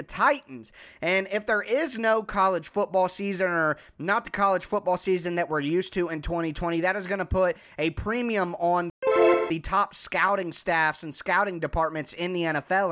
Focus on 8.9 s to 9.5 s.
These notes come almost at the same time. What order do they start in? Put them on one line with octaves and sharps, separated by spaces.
C5 A4 E5 F4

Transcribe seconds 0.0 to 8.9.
the Titans. And if there is no college football season or not the college football season that we're used to in 2020, that is going to put a premium on